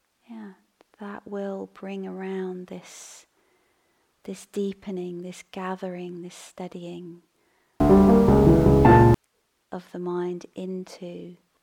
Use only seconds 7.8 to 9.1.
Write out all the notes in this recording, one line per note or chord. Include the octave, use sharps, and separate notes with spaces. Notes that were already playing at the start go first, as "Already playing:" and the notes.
Already playing: D2
G3
A#3
C#2
E3
C#2
A#2 A5